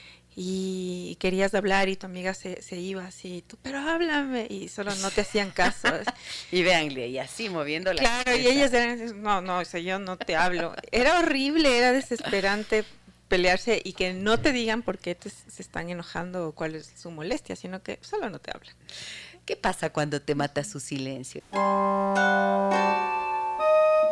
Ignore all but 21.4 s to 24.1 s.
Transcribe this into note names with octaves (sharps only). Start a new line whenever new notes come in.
G3 G#5 C6
C5 F5 F#5
F#4 C5 D5 A5
D#5 D#6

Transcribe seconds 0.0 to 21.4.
y querías hablar y tu amiga se, se iba así, tú, pero háblame, y solo no te hacían caso. y véanle, y así moviendo la Claro, y ellas eran, no, no, o sea, yo no te hablo. Era horrible, era desesperante pelearse y que no te digan por qué te, se están enojando o cuál es su molestia, sino que solo no te hablan. ¿Qué pasa cuando te mata su silencio?